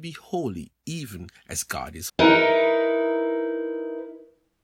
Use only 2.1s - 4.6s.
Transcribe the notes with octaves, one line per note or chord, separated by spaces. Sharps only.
D#4 E4 A#4 B4